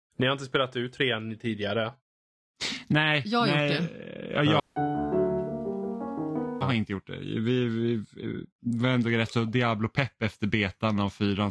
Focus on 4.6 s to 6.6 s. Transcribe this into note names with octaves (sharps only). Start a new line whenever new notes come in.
D3 F#5
D2
F#3 E5
D2
A#3
G3
A#3
C#4
D#3 A#4
B3